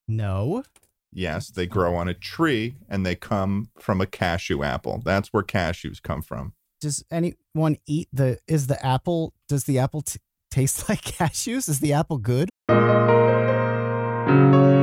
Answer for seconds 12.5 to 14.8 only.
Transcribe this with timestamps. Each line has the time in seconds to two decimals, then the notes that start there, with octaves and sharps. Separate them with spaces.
12.69 A#2 G#3 D#5
12.89 D#5
13.08 A#4
13.28 C5
13.48 C5
14.27 C#3 F#3
14.53 C#5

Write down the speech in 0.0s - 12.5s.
no. Yes, they grow on a tree and they come from a cashew apple. That's where cashews come from. Does anyone eat the? Is the apple? Does the apple t- taste like cashews? Is the apple good?